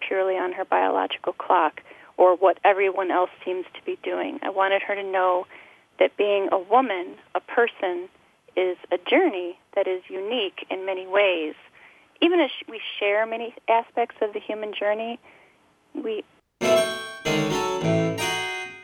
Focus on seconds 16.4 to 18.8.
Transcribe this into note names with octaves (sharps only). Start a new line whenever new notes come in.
F#2 B2 A3 C#4 E4
G5 C#6
D3 D#3 G#3 C#4
F#3 C#4 A4
A1 A2
F#4 G#4 D#5 G5 A#5